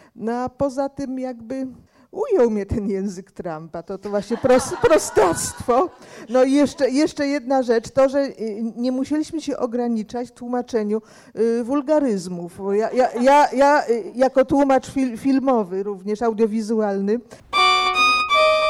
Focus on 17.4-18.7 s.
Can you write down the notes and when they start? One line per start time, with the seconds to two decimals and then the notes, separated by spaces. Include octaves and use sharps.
17.53 F#4 D6
17.95 D#6
18.30 D#5 D6